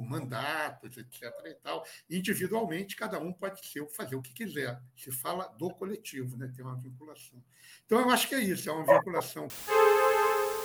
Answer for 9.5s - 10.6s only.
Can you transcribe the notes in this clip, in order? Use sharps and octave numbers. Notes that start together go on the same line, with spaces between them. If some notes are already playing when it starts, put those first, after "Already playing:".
G#4 A4 C5